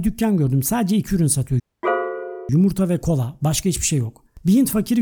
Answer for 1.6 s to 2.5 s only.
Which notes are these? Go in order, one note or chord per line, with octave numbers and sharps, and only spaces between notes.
F4 F#4 G#4 A4 C5 F5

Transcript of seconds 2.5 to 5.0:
Yumurta ve kola. Başka hiçbir şey yok. Bir Hint fakiri